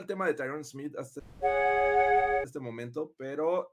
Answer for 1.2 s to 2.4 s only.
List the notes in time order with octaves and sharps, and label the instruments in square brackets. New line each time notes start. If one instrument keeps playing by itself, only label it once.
[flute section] G#4 C#5 F#5